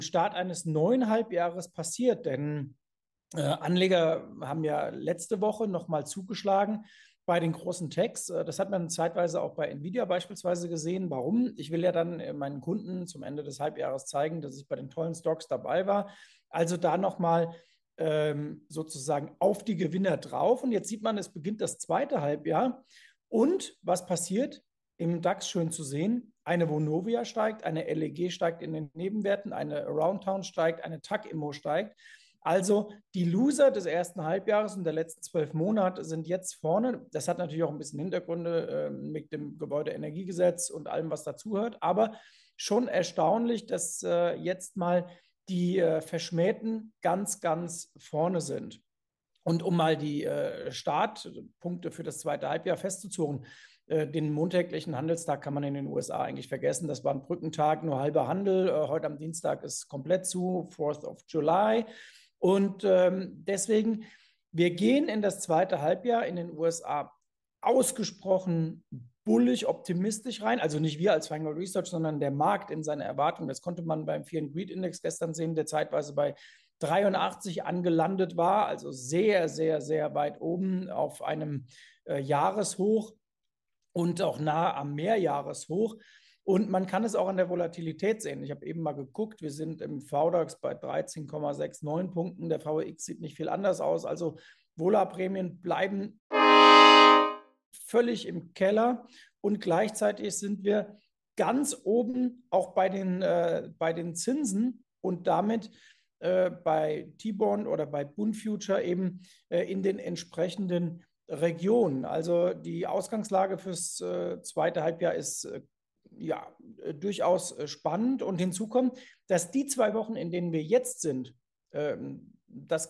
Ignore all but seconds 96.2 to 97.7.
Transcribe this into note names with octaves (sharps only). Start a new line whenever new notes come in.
C4 D#4 G#4 C5 D5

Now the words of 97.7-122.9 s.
völlig im Keller und gleichzeitig sind wir ganz oben auch bei den, äh, bei den Zinsen und damit äh, bei T-Bond oder bei Bund Future eben äh, in den entsprechenden Regionen. Also die Ausgangslage fürs äh, zweite Halbjahr ist äh, ja, äh, durchaus äh, spannend. Und hinzu kommt, dass die zwei Wochen, in denen wir jetzt sind, ähm, das